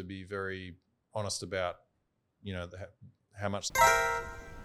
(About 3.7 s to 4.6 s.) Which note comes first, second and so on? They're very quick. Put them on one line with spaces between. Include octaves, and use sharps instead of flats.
C5 A#5 E5 G5 A#4